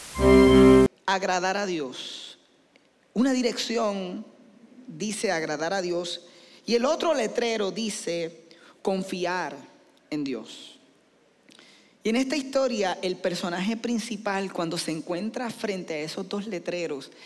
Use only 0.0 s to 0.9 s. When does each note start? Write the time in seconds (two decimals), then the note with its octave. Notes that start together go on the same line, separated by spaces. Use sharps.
0.17 C2 C3 G3 C4 C6
0.47 C2 C3 G3 C4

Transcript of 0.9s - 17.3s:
agradar a Dios. Una dirección dice agradar a Dios y el otro letrero dice confiar en Dios. Y en esta historia el personaje principal cuando se encuentra frente a esos dos letreros,